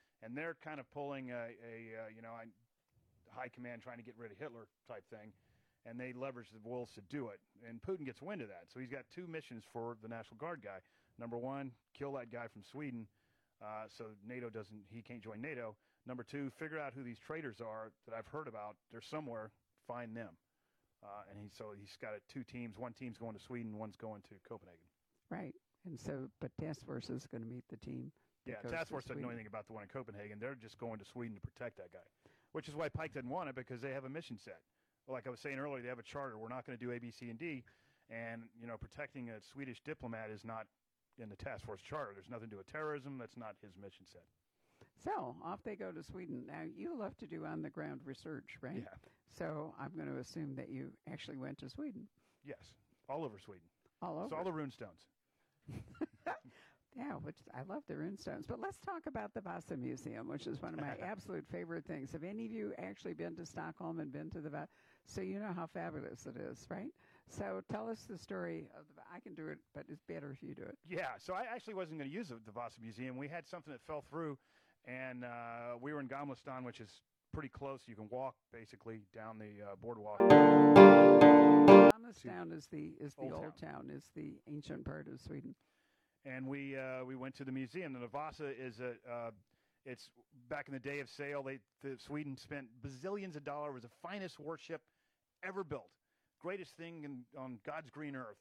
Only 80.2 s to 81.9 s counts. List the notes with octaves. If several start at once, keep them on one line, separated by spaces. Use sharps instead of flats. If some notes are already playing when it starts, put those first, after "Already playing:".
Already playing: G3 A#3 F4
D3
G3 A#3 F4
D3
G3 A#3 F4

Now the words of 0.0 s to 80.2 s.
and they're kind of pulling a, a uh, you know, a high command trying to get rid of Hitler type thing, and they leverage the wolves to do it. And Putin gets wind of that, so he's got two missions for the National Guard guy. Number one, kill that guy from Sweden, uh, so NATO doesn't, he can't join NATO. Number two, figure out who these traitors are that I've heard about. They're somewhere. Find them. Uh, and he so he's got two teams. One team's going to Sweden. One's going to Copenhagen. Right. And so, but task force is going to meet the team. Yeah, goes task force doesn't know anything about the one in Copenhagen. They're just going to Sweden to protect that guy, which is why Pike didn't want it because they have a mission set. Like I was saying earlier, they have a charter. We're not going to do A, B, C, and D, and you know, protecting a Swedish diplomat is not in the task force charter. There's nothing to do with terrorism. That's not his mission set. So off they go to Sweden. Now you love to do on the ground research, right? Yeah. So I'm going to assume that you actually went to Sweden, Yes, all over Sweden. all over. It's all the rune stones. Yeah, which I love the runestones. But let's talk about the Vasa Museum, which is one of my absolute favorite things. Have any of you actually been to Stockholm and been to the Vasa? So you know how fabulous it is, right? So tell us the story of the. I can do it, but it's better if you do it. Yeah, so I actually wasn't going to use the, the Vasa Museum. We had something that fell through, and uh, we were in Gamla stan, which is pretty close. You can walk basically down the uh, boardwalk.